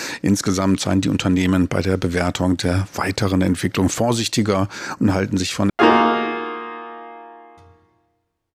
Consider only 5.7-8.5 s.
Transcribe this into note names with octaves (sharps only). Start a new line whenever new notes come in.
A#3 D#4 F4 F#4 G#4 F5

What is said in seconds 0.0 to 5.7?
Insgesamt seien die Unternehmen bei der Bewertung der weiteren Entwicklung vorsichtiger und halten sich von